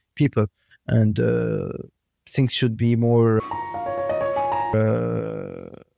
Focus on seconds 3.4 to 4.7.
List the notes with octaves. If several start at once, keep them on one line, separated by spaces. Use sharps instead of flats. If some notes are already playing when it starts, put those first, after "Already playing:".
Already playing: C#6
A#5
F5
C#5
C#5
D#5
C#5
G#5
A#5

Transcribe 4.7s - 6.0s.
Uh,